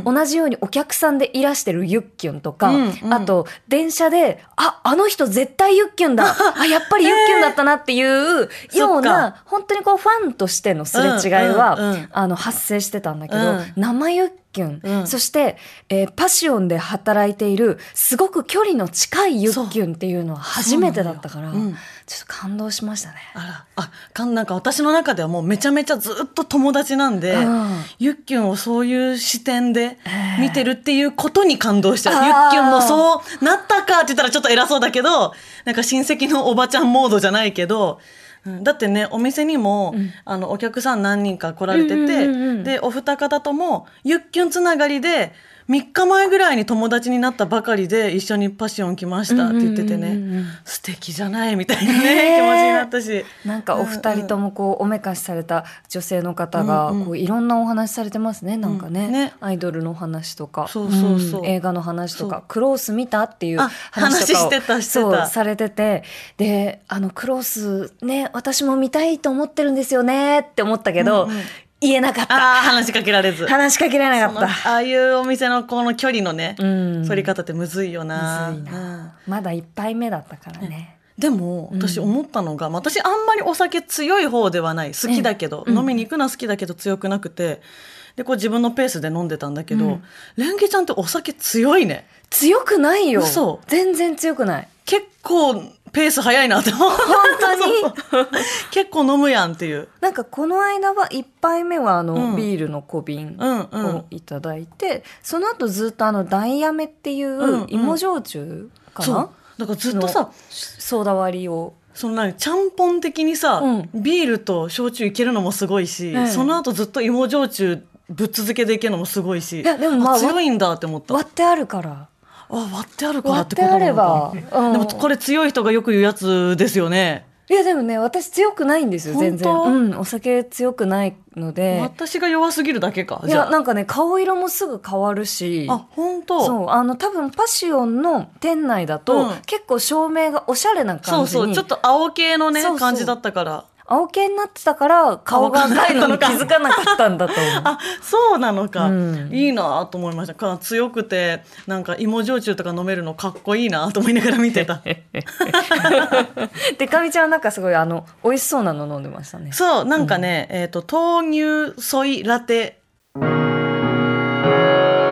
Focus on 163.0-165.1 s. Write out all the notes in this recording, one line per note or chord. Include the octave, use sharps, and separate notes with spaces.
C#3
B2 D#3 A#3 C#4 G#4
B2 D#3
G#2 C#3 E3 F#3 C#4 G#4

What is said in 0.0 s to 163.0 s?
同じようにお客さんでいらしてるユッキュンとか、あと、電車で、あ、あの人絶対ユッキュンだ。あ、やっぱりユッキュンだったなっていうような、本当にこうファンとしてのすれ違いは、あの、発生してたんだけど、うん。生ユッキュン、うん。そして、えーパシオンで働いている、すごく距離の近いユッキュンっていうのは初めてだったから、そうんちょっと感動しましたね。あら、あ、かん、なんか私の中ではもうめちゃめちゃずっと友達なんで、うん。ゆっきゅんをそういう視点で見てるっていうことに感動しちゃう。あー。ゆっきゅんもそうなったかって言ったらちょっと偉そうだけど、なんか親戚のおばちゃんモードじゃないけど、うん。だってね、お店にも、あの、お客さん何人か来られてて、うんうんうんうん。で、お二方とも、ゆっきゅんつながりで、3日前ぐらいに友達になったばかりで一緒にパッション来ましたって言っててね、うんうん素敵じゃないみたいなね、ねえ。気持ちになったし。なんかお二人ともこうおめかしされた女性の方がこういろんなお話されてますねなんかね,、うんね。アイドルの話とか。そうそうそう。ん。映画の話とか。クロース見たっていうあ話してた。そうされてて。であのクロースね私も見たいと思ってるんですよねって思ったけど、うんうん言えなかった。ああ、話しかけられず。話しかけられなかった。ああいうお店のこの距離のね、うん。取り方ってむずいよな。むずいな。うん。まだ一杯目だったからね、でも、私思ったのが、まあ私あんまりお酒強い方ではない。好きだけど、うん。飲みに行くのは好きだけど強くなくて、で、こう自分のペースで飲んでたんだけど、うん。レンゲちゃんってお酒強いね。強くないよ。嘘。全然強くない。結構ペース早いなって思う。本当に？結構飲むやんっていう。なんかこの間は1杯目はあの、うん。ビールの小瓶うんうん。をいただいて、その後ずっとあのダイヤメっていんうんう芋焼酎かな、そう。だからずっとさの、ソーダ割りを。その何ちゃんぽん的にさ、うん。ビールと焼酎いけるのもすごいし、うん。その後ずっと芋焼酎ぶっ続けでいけるのもすごいしいやでもまあ強いんだって思った。あ割ってあるから割ってあるからってことなのか。割ってあればうん。でもこれ強い人がよく言うやつですよね。いやでもね私強くないんですよ全然。うんお酒強くないので。私が弱すぎるだけかいやなんかね顔色もすぐ変わるし。あ本当？そうあの多分パシオンの店内だと、うん。結構照明がおしゃれなそう感じに。そうちょっと青系のねそうそう。感じだったから青系になってたから顔が赤いのに気づかなかったんだと思う。あそうなのか、うん。いいなと思いました。か強くてなんか芋焼酎とか飲めるのかっこいいなと思いながら見てた。でかみちゃんはなんかすごいあの美味しそうなの飲んでましたね。そう、なんかね、えっ、と、豆乳ソイラテ